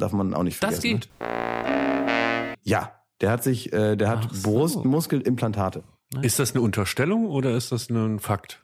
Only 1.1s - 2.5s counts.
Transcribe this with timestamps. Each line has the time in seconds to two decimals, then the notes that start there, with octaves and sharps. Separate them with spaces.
1.21 A#1
1.64 C2 C#4 D#5 E5
2.06 A#2